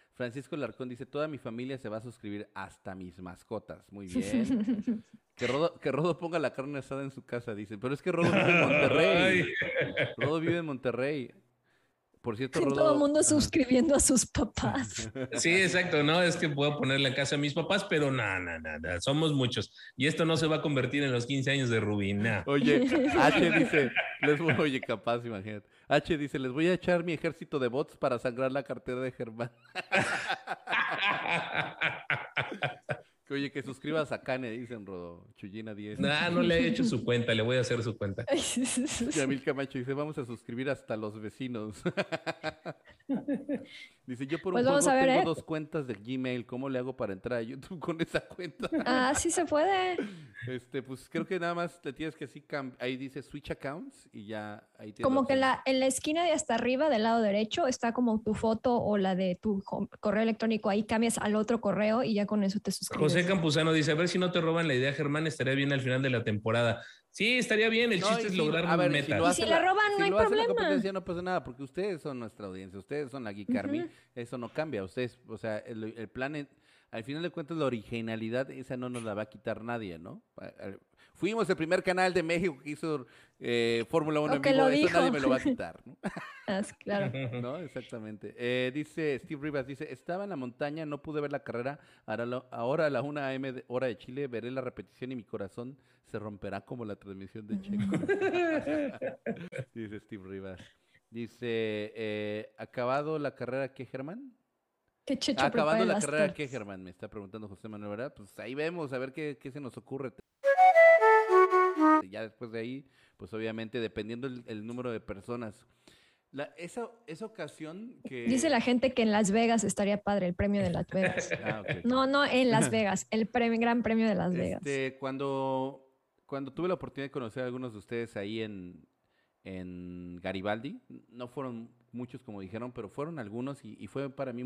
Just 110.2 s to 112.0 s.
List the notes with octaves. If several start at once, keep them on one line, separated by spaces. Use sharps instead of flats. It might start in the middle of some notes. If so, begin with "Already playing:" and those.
C#5
F#5
E5
A4
F#4
F#4
D#4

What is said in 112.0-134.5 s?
Ya después de ahí, pues obviamente dependiendo el, el número de personas. La, esa, esa ocasión que... Dice la gente que en Las Vegas estaría padre el premio de Las Vegas. Ah. No, no en Las Vegas, el premio, gran premio de Las Vegas. Este, cuando, cuando tuve la oportunidad de conocer a algunos de ustedes ahí en, en Garibaldi, no fueron muchos como dijeron, pero fueron algunos y, y fue para mí